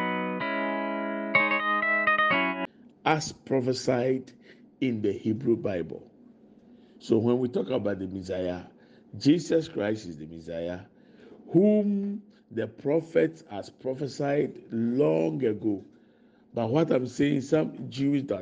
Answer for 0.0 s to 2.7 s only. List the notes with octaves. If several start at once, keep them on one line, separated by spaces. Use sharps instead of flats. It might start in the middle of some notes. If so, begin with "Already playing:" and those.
Already playing: F#3 B3 D#4 B4
G#3 C#4 E4
G#3 D#4 C#5
C#5
D#5
E5
D#5
D#5
F#3 C#4 E4 C#5